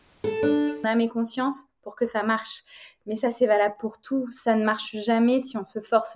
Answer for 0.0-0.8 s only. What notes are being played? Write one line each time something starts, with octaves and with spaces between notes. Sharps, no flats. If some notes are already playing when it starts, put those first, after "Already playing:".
A4
D4